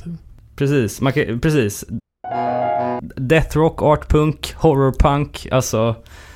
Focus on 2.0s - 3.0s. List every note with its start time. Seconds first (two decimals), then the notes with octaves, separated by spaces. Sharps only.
2.24 F#5
2.31 B2 F5 G#5
2.47 D#5 F#5
2.62 F5 G#5
2.77 B2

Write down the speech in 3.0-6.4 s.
Death rock, art punk, horror punk, alltså